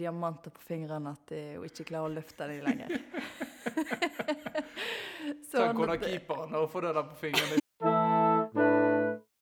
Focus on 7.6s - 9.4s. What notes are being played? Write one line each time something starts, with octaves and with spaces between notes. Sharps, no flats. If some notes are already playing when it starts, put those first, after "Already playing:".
E3 A3 E4 A4 E5
A2 A3 D4 B4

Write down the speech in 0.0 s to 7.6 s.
diamanter på fingrene at eh, hun ikke klarer å løfte dem lenger. Tenk hvordan er keeperen og fått det der på fingeren